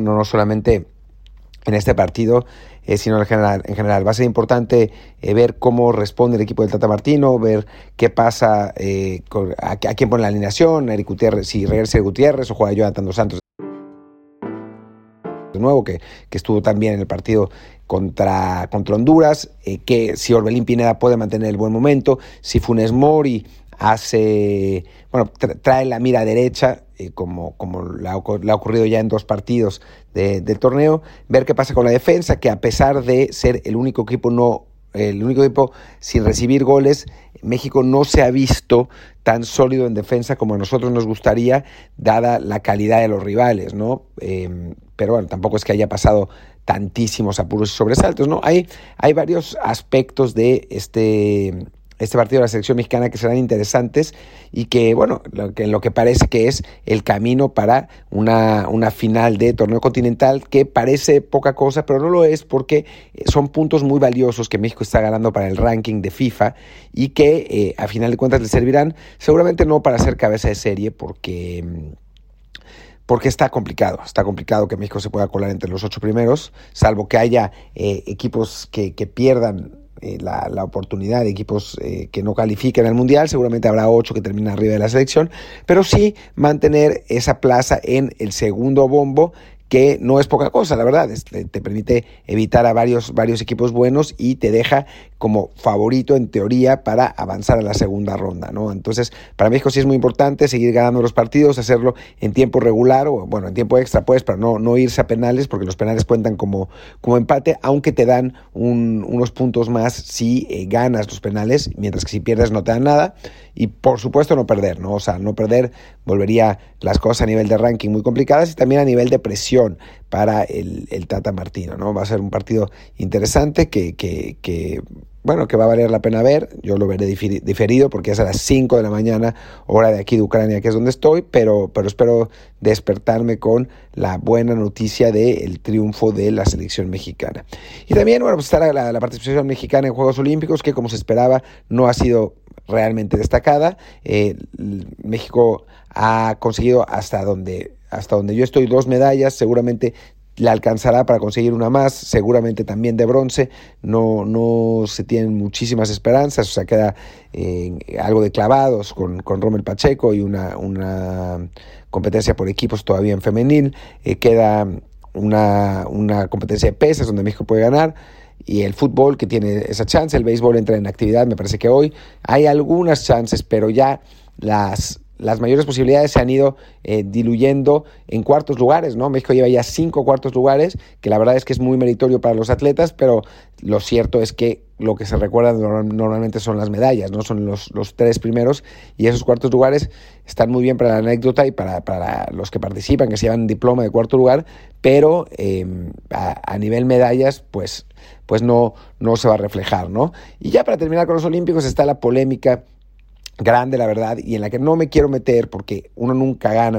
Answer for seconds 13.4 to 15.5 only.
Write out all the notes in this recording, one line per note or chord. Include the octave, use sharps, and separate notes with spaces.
D3 G3 D4
A2 G3 B3 E4
E3 A3 D4 F4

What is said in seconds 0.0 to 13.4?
No, no solamente en este partido, eh, sino en general, en general. Va a ser importante eh, ver cómo responde el equipo del Tata Martino, ver qué pasa, eh, a, quién pone la alineación, Eric Gutiérrez, si regresa Gutiérrez o juega Jonathan Dos Santos